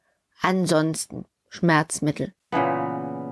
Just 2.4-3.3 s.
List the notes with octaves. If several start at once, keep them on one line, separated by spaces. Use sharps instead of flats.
A#2 C#3 E3 B3